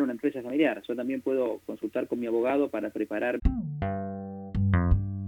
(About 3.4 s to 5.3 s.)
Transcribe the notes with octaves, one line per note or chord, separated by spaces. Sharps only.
C4
D3
G2
G2
F2
G2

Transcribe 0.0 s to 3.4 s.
una empresa familiar. Yo también puedo consultar con mi abogado para preparar